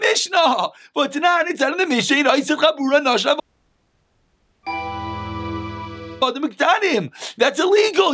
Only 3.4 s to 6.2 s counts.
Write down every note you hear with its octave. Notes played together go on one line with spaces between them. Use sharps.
E2 G#2 E4 B4 G5 B5 D6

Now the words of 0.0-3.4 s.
Mishnah? But tonight it's out of the Mishnah.